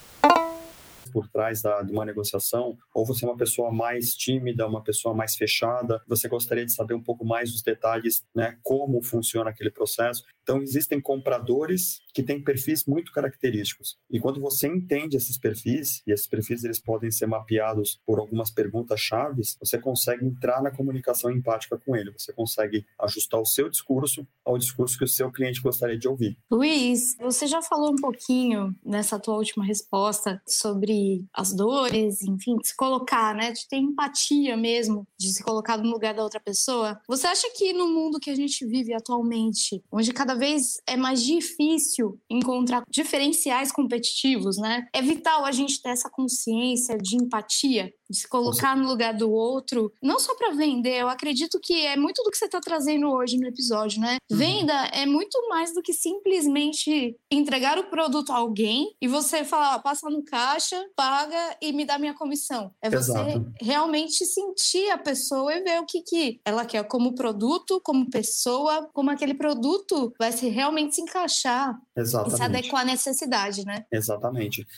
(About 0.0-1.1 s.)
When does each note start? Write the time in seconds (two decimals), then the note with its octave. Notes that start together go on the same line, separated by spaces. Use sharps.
0.24 D4
0.30 F4
0.36 E4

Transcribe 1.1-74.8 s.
por trás da, de uma negociação, ou você é uma pessoa mais tímida, uma pessoa mais fechada, você gostaria de saber um pouco mais dos detalhes, né? Como funciona aquele processo. Então, existem compradores que têm perfis muito característicos. E quando você entende esses perfis, e esses perfis eles podem ser mapeados por algumas perguntas chaves, você consegue entrar na comunicação empática com ele, você consegue ajustar o seu discurso ao discurso que o seu cliente gostaria de ouvir. Luiz, você já falou um pouquinho nessa tua última resposta sobre as dores, enfim, de se colocar, né, de ter empatia mesmo, de se colocar no lugar da outra pessoa. Você acha que no mundo que a gente vive atualmente, onde cada vez é mais difícil encontrar diferenciais competitivos, né, é vital a gente ter essa consciência de empatia de se colocar no lugar do outro, não só para vender, eu acredito que é muito do que você está trazendo hoje no episódio, né? Uhum. Venda é muito mais do que simplesmente entregar o produto a alguém e você falar, passa no caixa, paga e me dá minha comissão. É você Exato. realmente sentir a pessoa e ver o que, que ela quer como produto, como pessoa, como aquele produto vai se realmente se encaixar Exatamente. e se adequar à necessidade, né? Exatamente.